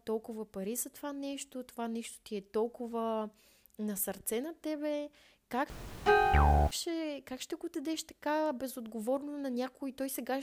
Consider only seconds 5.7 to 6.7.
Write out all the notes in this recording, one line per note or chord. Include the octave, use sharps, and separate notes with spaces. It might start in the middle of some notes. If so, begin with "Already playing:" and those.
F#4 G#4 G5
D2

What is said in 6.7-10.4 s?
ще, как ще го дадеш така безотговорно на някой, той сега